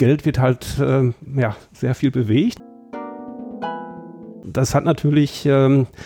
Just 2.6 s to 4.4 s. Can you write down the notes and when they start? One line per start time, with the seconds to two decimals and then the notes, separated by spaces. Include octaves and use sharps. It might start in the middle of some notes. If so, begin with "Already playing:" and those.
Already playing: A#3 C4 E4
2.93 A3 B3 D4 F#4 A#4 D5
3.19 B3
3.28 A#3 C4
3.39 A3 B3
3.51 G#3 A#3
3.62 F3 B4 E5 G#5 B5
3.91 F3
3.97 E3
4.23 A3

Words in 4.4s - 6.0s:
Das hat natürlich ähm,